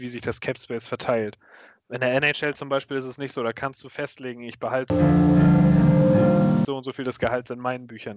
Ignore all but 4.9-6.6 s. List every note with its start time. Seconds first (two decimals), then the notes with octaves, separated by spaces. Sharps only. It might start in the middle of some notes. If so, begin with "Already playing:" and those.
Already playing: F2 A2 D4 A4
4.99 D2 D3 F3 A3
5.35 D2 D3 G3 D4 F4
5.75 C3 D#3 A#3 D4
6.12 A2 G3 A#3 F4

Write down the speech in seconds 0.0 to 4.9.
wie sich das Cap Space verteilt. In der NHL zum Beispiel ist es nicht so, da kannst du festlegen, ich behalte